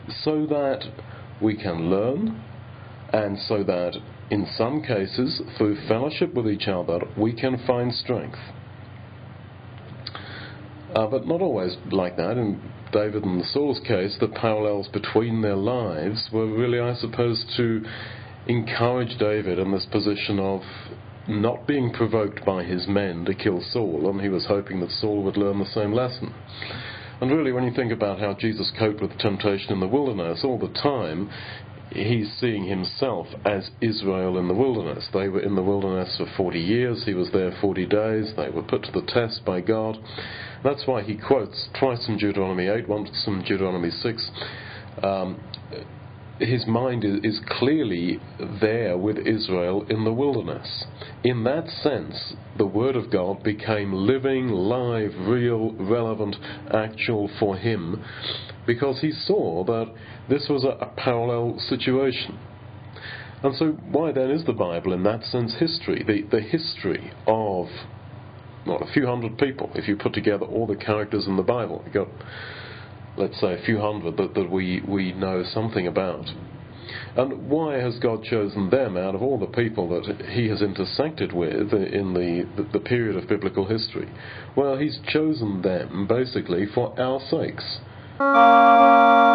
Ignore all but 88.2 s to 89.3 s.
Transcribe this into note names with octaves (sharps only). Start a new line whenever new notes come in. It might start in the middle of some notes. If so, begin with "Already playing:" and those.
Already playing: C#4
A#3 D6
C#4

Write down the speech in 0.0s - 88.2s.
so that we can learn and so that in some cases, through fellowship with each other, we can find strength. Uh, but not always like that. In David and the Saul's case, the parallels between their lives were really, I suppose, to encourage David in this position of not being provoked by his men to kill Saul, and he was hoping that Saul would learn the same lesson. And really, when you think about how Jesus coped with temptation in the wilderness, all the time he's seeing himself as Israel in the wilderness. They were in the wilderness for 40 years, he was there 40 days, they were put to the test by God. That's why he quotes twice from Deuteronomy 8, once from Deuteronomy 6. Um, his mind is, clearly there with Israel in the wilderness. In that sense, the Word of God became living, live, real, relevant, actual for him because he saw that this was a, parallel situation. And so, why then is the Bible, in that sense, history? The, the history of not a few hundred people. If you put together all the characters in the Bible, you've got, let's say, a few hundred that, that we, we know something about. And why has God chosen them out of all the people that He has intersected with in the, the, period of biblical history? Well, He's chosen them basically for our sakes,